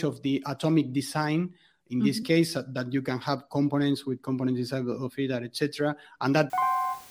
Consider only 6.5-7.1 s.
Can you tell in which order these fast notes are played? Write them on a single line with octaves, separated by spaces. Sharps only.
F#5 C6 G5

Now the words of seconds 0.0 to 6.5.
of the atomic design. In mm-hmm. this case, that you can have components with components inside of it, etc., and that